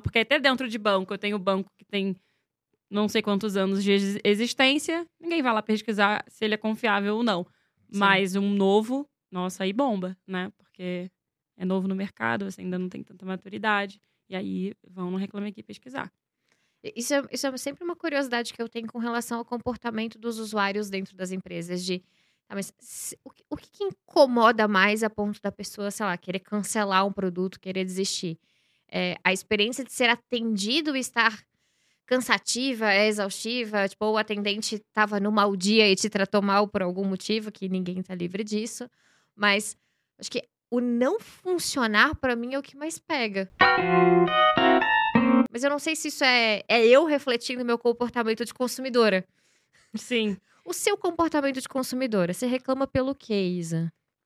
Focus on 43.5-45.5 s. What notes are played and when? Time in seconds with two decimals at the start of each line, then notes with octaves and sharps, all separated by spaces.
43.61 F#4 B4 G5 D6 F6
43.78 F3 F4 F#4
44.27 D#5 F#5
44.57 C4 E4 F#4 A#4 F5
44.82 A5 A#5
45.15 A#3 C4 C#4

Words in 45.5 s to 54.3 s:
Mas eu não sei se isso é, é eu refletindo meu comportamento de consumidora. Sim. O seu comportamento de consumidora, você reclama pelo quê, Isa?